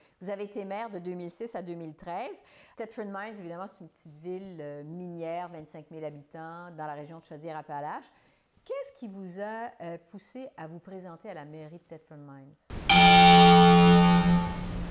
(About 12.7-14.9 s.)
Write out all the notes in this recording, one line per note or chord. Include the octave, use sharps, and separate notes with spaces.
F3 G5